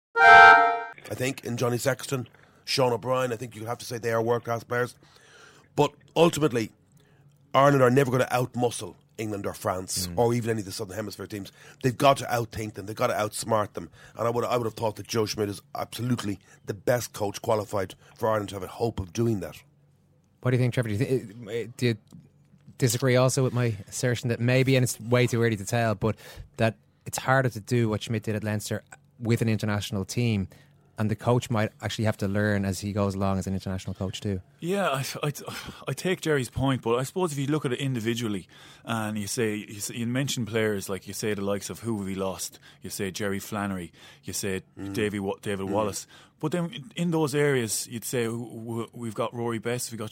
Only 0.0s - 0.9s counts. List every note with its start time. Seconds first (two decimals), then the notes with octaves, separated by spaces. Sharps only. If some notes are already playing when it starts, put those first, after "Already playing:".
0.16 A#4
0.20 G5
0.24 F5
0.28 A4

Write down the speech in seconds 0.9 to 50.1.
I think, in Johnny Sexton, Sean O'Brien. I think you have to say they are world class players, but ultimately, Ireland are never going to out muscle England or France Mm. or even any of the Southern Hemisphere teams. They've got to outthink them. They've got to outsmart them. And I would I would have thought that Joe Schmidt is absolutely the best coach qualified for Ireland to have a hope of doing that. What do you think, Trevor? Do you, thi- do you disagree also with my assertion that maybe, and it's way too early to tell, but that it's harder to do what Schmidt did at Leinster with an international team, and the coach might actually have to learn as he goes along as an international coach too. Yeah, I, I, I take Gerry's point, but I suppose if you look at it individually and you say, you, say, you mention players like you say the likes of who have we lost, you say Jerry Flannery, you say Davy, Wa- David Mm. Wallace, but then in those areas you'd say w- w- we've got Rory Best, we've got